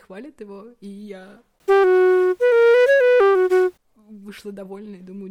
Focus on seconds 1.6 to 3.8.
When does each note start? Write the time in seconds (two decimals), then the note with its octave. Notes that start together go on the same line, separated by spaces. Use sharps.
1.68 G4
1.84 F#4
2.40 B4
2.52 A#4
2.74 B4
2.87 C#5
3.00 B4
3.20 G4
3.35 F#4
3.50 F#4